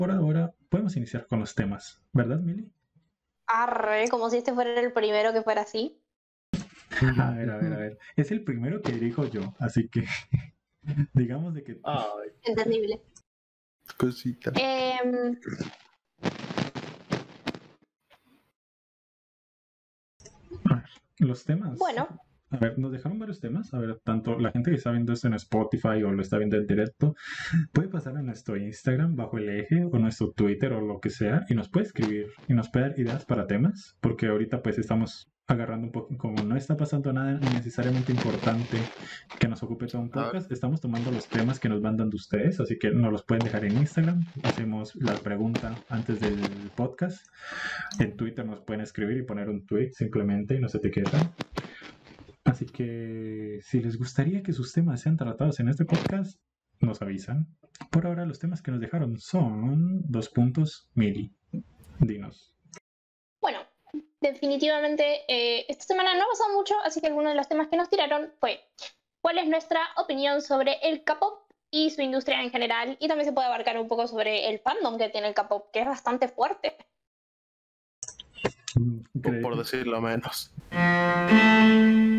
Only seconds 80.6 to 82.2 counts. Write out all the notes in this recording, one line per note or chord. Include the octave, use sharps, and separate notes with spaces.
F3
A3